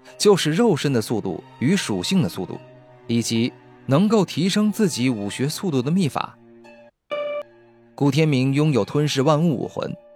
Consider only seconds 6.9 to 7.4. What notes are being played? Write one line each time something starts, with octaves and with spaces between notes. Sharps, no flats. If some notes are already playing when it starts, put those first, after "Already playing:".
D5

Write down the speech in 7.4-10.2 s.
古天明拥有吞噬万物武魂，